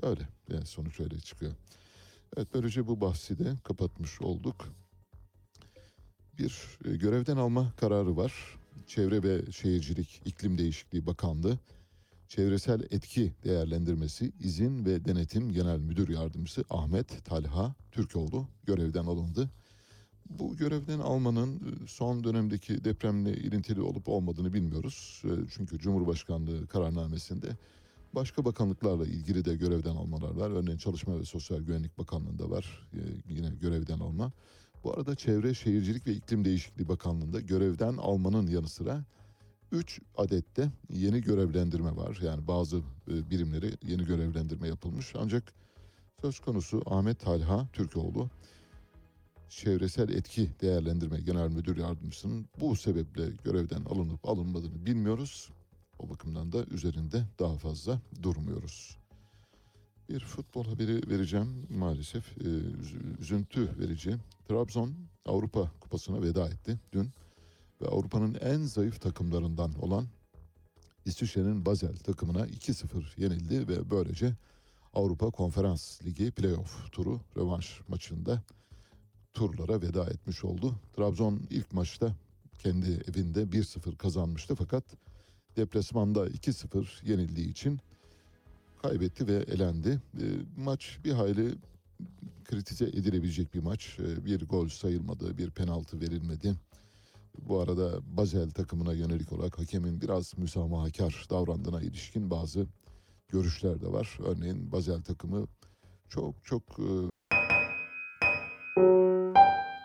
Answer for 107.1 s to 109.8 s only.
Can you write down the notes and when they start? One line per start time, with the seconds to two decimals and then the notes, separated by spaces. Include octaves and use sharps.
107.31 D#7
107.50 D#7
108.22 D#7
108.77 F#3
109.35 G5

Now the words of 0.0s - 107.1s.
Öyle. Yani sonuç öyle çıkıyor. Evet böylece bu bahsi de kapatmış olduk. Bir e, görevden alma kararı var. Çevre ve Şehircilik İklim Değişikliği Bakanlığı Çevresel Etki Değerlendirmesi İzin ve Denetim Genel Müdür Yardımcısı Ahmet Talha Türkoğlu görevden alındı. Bu görevden almanın e, son dönemdeki depremle ilintili olup olmadığını bilmiyoruz. E, çünkü Cumhurbaşkanlığı kararnamesinde başka bakanlıklarla ilgili de görevden almalar var. Örneğin Çalışma ve Sosyal Güvenlik Bakanlığı'nda var yine görevden alma. Bu arada Çevre, Şehircilik ve İklim Değişikliği Bakanlığı'nda görevden almanın yanı sıra 3 adette yeni görevlendirme var. Yani bazı e, birimleri yeni görevlendirme yapılmış. Ancak söz konusu Ahmet Talha Türkoğlu çevresel etki değerlendirme genel müdür yardımcısının bu sebeple görevden alınıp alınmadığını bilmiyoruz. O bakımdan da üzerinde daha fazla durmuyoruz. Bir futbol haberi vereceğim maalesef. E, üzüntü verici. Trabzon Avrupa Kupası'na veda etti dün. Ve Avrupa'nın en zayıf takımlarından olan İsviçre'nin Basel takımına 2-0 yenildi ve böylece Avrupa Konferans Ligi playoff turu rövanş maçında turlara veda etmiş oldu. Trabzon ilk maçta kendi evinde 1-0 kazanmıştı fakat deplasmanda 2-0 yenildiği için kaybetti ve elendi. E, maç bir hayli kritize edilebilecek bir maç. E, bir gol sayılmadı, bir penaltı verilmedi. Bu arada Basel takımına yönelik olarak hakemin biraz müsamahakar davrandığına ilişkin bazı görüşler de var. Örneğin Basel takımı çok çok e,